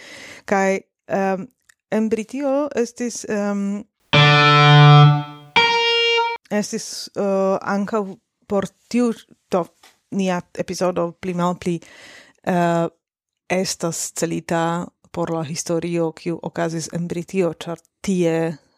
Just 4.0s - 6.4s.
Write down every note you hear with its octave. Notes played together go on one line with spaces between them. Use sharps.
D3
A#4